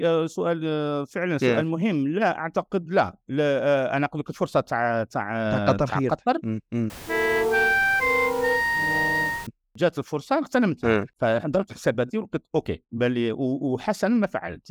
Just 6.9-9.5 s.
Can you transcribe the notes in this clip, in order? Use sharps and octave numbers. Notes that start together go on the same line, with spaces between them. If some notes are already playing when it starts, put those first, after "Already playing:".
A#3 E4 F#4 A4
G5
C4 A#4 B4 C6
A#5
G2 D#3